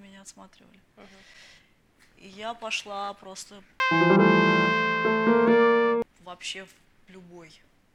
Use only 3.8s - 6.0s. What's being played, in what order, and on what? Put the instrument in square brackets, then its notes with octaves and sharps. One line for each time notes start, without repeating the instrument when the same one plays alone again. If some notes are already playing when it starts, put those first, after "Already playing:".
Already playing: [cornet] C5
[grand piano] E3
F3
G3
[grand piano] A3 [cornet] C5
[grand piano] A3
A#3
[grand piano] A#3 [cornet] D5